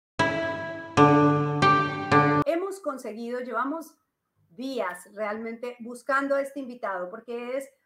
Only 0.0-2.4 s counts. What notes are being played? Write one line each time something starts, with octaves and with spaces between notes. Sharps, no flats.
E4
D3
G4
D3